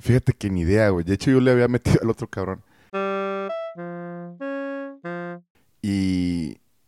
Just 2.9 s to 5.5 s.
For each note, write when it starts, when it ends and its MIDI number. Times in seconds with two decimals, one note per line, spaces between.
2.94 3.49 55
3.49 3.70 76
3.77 4.35 53
4.41 4.94 61
5.04 5.34 53